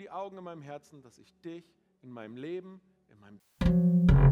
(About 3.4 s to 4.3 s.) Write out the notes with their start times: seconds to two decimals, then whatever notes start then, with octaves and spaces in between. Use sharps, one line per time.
3.61 F3 F#3
4.09 F1 C#3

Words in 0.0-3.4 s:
die Augen in meinem Herzen, dass ich dich in meinem Leben, in meinem